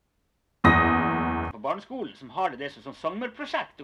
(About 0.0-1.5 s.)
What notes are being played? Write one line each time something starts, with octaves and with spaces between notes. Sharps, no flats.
F#1 E2 D#6 A#6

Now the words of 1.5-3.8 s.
på barneskolen som har det, det som sånn sommerprosjekt